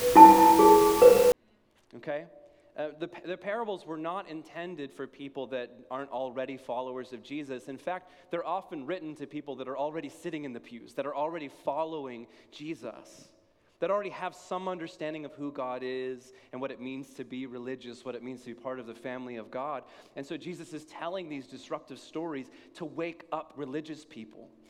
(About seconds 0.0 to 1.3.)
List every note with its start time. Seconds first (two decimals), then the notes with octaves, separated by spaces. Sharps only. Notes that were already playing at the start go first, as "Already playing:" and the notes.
Already playing: B4
0.15 E4 A5
0.59 G#4
1.02 B4